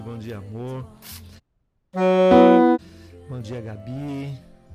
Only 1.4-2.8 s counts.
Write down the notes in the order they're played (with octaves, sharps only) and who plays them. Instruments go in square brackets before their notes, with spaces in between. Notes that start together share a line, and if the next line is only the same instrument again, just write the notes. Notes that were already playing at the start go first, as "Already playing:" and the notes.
[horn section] F#3 [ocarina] C#5
[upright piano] B3 [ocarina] E4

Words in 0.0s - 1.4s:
Bom dia, amor.